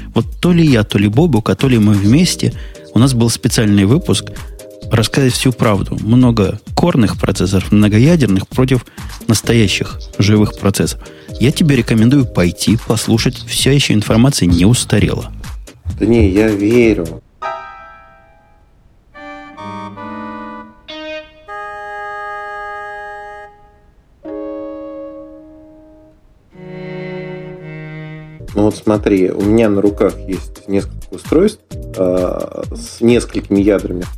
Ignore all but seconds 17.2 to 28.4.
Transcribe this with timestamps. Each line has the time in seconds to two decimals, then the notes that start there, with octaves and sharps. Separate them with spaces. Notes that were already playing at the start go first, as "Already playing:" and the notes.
17.42 E5 G5 G#5 A#5 D#6
19.15 D4 D5 G5
19.57 G#2 G3 D#4 C#6 D6
19.96 A3 D4 D#4 B4
20.90 D#4
21.48 G#4 D#5
24.25 D#4 G#4 C#5
26.55 D#3 F#3
27.59 D#3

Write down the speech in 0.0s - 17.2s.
вот то ли я, то ли Бобук, а то ли мы вместе, у нас был специальный выпуск, рассказать всю правду. Много корных процессоров, многоядерных против настоящих живых процессоров. Я тебе рекомендую пойти, послушать. Вся еще информация не устарела. Да не, я верю.